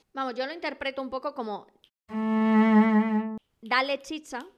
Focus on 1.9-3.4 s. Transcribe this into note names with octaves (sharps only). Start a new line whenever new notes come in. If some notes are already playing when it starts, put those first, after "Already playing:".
A3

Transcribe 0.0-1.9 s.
Vamos, yo lo interpreto un poco como,